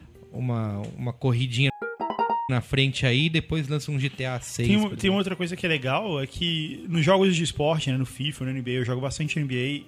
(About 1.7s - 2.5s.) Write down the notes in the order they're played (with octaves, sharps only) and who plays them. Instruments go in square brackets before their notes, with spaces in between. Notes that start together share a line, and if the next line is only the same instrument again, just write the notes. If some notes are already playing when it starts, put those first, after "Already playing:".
Already playing: [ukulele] G#5
A#4
E4 A#5
B5
A#4 A#5
A#5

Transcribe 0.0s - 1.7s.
Uma, uma corridinha